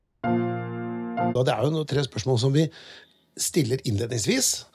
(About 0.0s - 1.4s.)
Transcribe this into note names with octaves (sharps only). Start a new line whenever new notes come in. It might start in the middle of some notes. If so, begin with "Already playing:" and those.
A#2 F3 F5
A#2 F3 F5